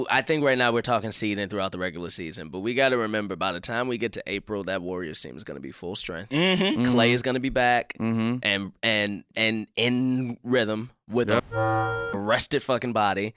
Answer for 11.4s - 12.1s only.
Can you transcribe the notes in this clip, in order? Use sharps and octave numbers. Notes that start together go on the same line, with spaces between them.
A2 A#4